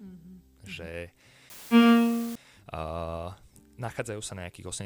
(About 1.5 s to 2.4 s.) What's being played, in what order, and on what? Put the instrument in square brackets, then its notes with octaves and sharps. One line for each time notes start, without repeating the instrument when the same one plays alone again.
[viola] A#3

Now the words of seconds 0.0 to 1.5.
Uh-huh. Že